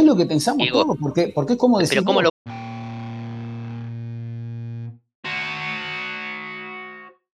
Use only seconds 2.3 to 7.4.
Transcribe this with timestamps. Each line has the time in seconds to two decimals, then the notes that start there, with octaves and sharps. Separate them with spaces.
2.46 A#2 G5
5.25 F#4 C5